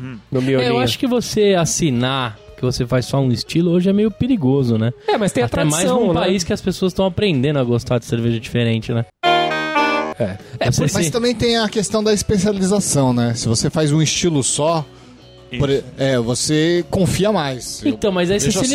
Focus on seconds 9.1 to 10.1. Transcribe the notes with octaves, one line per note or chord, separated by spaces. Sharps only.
D#2 D#3 F4
D#4
D#2 D#3 D4